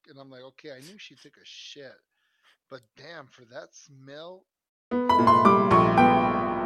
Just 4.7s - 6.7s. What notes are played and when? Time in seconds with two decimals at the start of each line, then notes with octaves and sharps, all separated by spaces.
4.91 B3
5.09 B5
5.18 A#2
5.27 C6
5.45 G3 D6
5.71 A#1 C#6
5.97 B3 G5